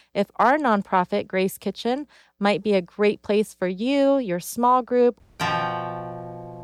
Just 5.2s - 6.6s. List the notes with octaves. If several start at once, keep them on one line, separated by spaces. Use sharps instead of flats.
B2 F3 G5